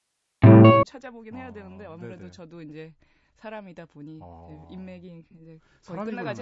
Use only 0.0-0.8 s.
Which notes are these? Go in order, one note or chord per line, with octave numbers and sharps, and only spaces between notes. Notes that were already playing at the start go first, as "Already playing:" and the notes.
A2 C3 G3
C#5